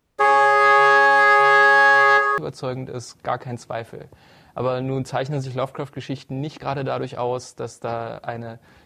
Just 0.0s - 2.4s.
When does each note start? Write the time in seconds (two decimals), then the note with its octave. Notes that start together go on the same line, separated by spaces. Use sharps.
0.19 G#4 C#5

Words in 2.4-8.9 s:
überzeugend ist, gar kein Zweifel. Aber nun zeichnen sich Lovecraft-Geschichten nicht gerade dadurch aus, dass da eine